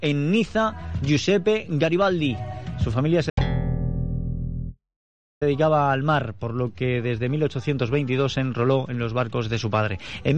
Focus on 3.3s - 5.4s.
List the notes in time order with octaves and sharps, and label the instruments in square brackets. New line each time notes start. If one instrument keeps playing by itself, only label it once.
[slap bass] E1 C3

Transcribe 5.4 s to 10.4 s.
dedicaba al mar, por lo que desde 1822 se enroló en los barcos de su padre. En